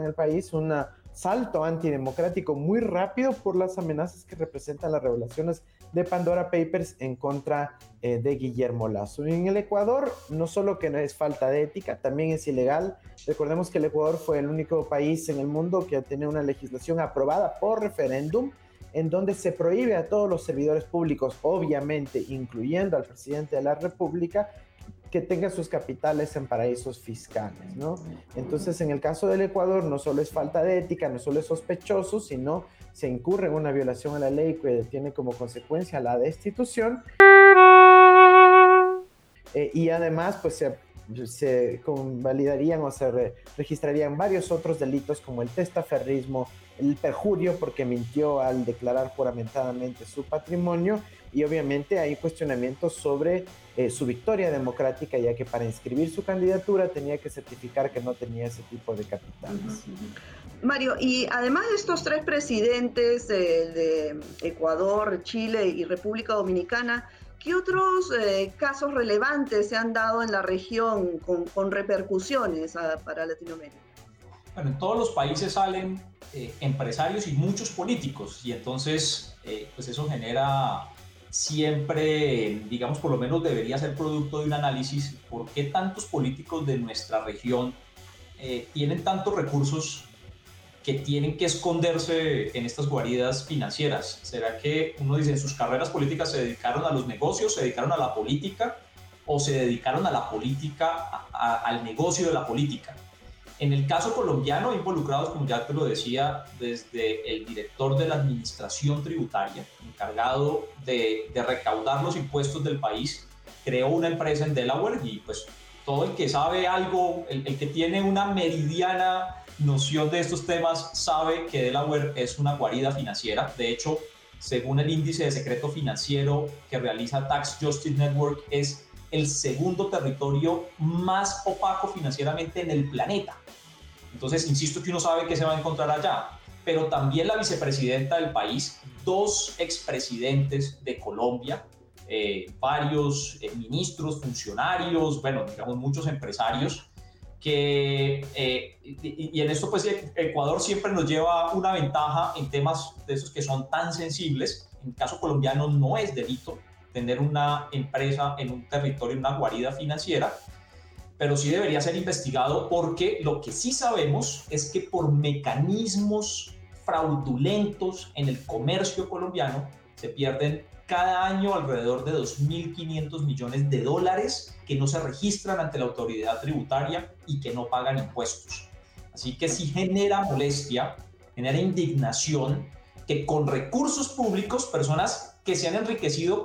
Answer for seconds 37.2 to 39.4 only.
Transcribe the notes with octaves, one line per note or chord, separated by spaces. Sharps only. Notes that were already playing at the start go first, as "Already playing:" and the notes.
Already playing: G4
F#4